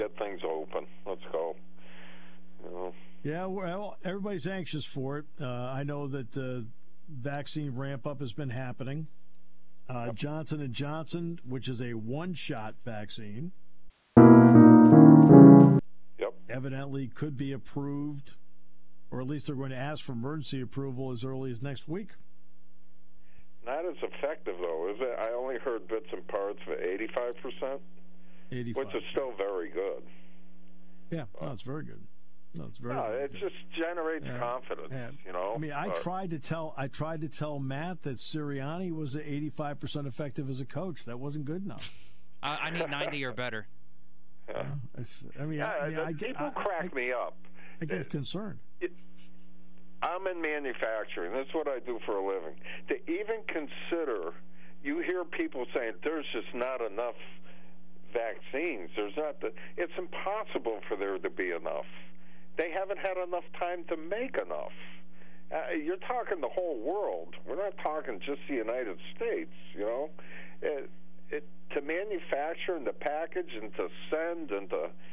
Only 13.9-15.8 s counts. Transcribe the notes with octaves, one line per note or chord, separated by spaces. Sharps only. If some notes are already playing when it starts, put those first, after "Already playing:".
B2 A#3 E4
A#2 A#3 D#4
D#3 A#3 C#4 E4
C#3 E3 G3 C#4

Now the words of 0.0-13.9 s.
get things open. Let's go. You know. Yeah, well, everybody's anxious for it. Uh, I know that the vaccine ramp up has been happening. Uh. Johnson and Johnson, which is a one-shot vaccine,